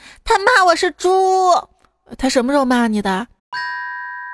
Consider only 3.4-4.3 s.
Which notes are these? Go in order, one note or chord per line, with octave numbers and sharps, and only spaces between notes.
B5 G6 G#6 A#6